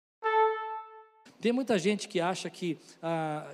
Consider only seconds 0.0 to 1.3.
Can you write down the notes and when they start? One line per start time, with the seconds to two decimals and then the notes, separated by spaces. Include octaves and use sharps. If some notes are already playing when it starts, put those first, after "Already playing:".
0.24 A4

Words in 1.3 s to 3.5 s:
Tem muita gente que acha que ah,